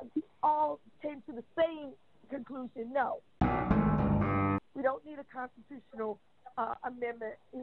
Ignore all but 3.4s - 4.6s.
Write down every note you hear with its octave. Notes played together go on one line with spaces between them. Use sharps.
B1 A#2
G#1 G#3 A3
G1 C#2
G2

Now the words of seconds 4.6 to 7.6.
we don't need a constitutional uh, amendment.